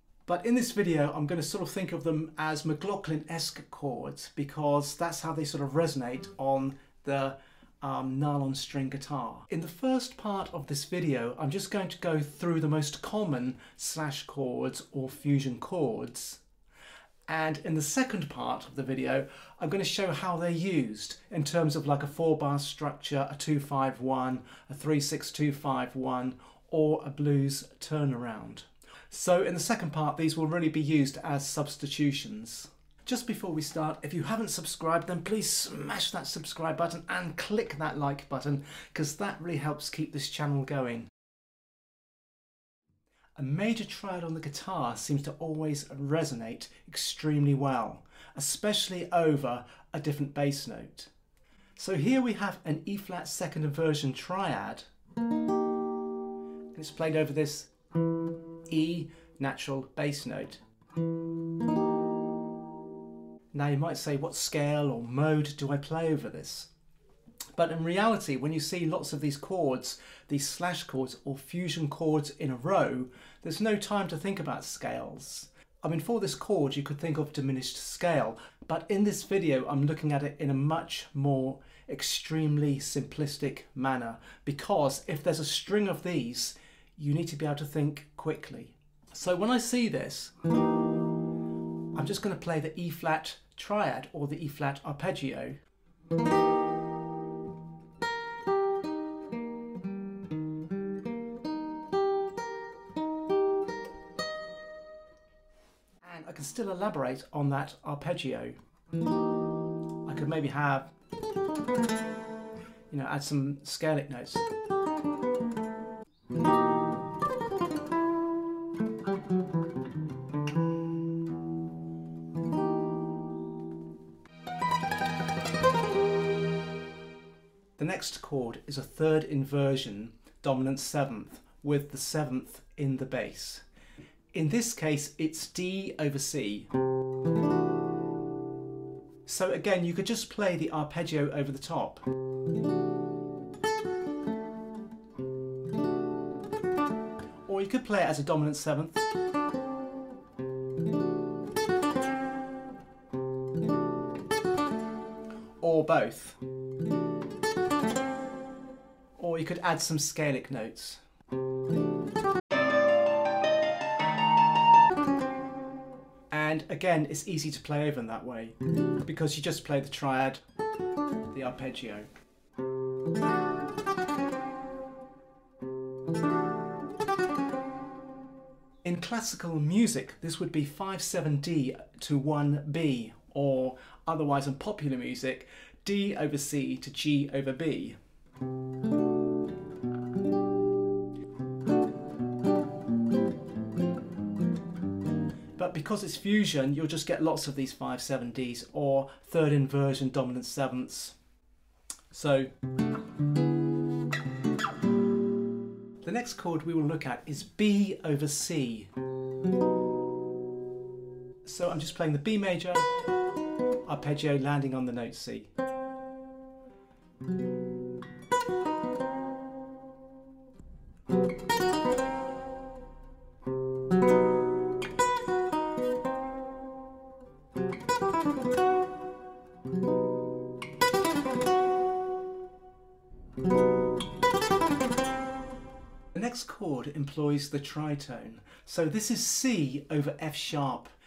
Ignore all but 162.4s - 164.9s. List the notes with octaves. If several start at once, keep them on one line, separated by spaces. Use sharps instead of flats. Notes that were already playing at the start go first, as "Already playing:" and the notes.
A2 G3 C4 D5
D5
F5
A5
G5
D#5
F5
A5
D#3 A3
A#5
A5
A#5
A5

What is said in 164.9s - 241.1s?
And again, it's easy to play over in that way because you just play the triad, the arpeggio. In classical music, this would be 5-7D to 1B, or otherwise in popular music, D over C to G over B. because it's fusion, you'll just get lots of these 5 7Ds or third inversion dominant sevenths. So the next chord we will look at is B over C. So I'm just playing the B major, arpeggio landing on the note C. The next chord employs the tritone. So this is C over F sharp,